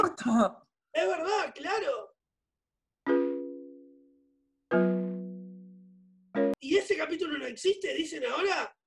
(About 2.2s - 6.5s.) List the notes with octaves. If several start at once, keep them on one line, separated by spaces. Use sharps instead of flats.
C#4 F4 G#4 B4
F#3 B3 F4 B4
G#3 C#4 F4 A#4 C#5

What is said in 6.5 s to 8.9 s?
Y ese capítulo no existe, dicen ahora.